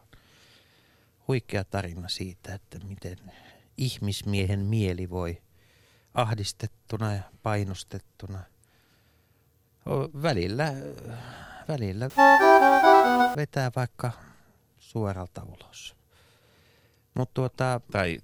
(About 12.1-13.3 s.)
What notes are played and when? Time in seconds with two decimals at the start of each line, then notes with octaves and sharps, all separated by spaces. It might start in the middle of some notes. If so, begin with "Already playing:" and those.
12.18 C#4 A5
12.39 E4 G4 G5
12.61 C#4 G5
12.71 G5
12.83 E4 G4 F#5
12.93 E5
13.03 B3 F#5
13.20 F#5